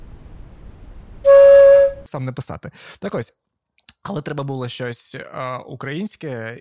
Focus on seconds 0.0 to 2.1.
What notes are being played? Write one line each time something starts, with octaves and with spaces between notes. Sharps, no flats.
C#5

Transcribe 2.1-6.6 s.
сам написати. Так ось. Але треба було щось а, українське,